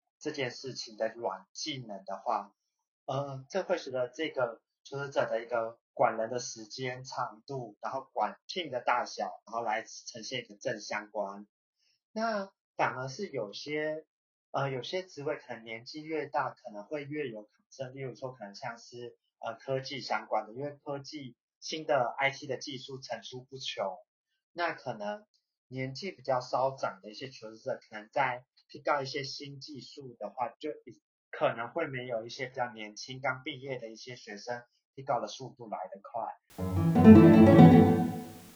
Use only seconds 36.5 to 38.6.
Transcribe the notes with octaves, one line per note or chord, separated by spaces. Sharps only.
F#2
E3
F#2 B3
A3
E3 E4
D4
A2 E4
C#4
E3
B3
A2 B3